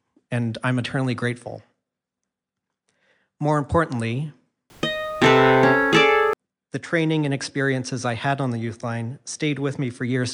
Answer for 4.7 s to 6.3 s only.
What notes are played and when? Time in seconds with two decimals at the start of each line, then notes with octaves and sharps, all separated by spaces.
4.83 D#5
5.22 C3 A4 B4
5.63 C#4
5.93 G#4 A4 D5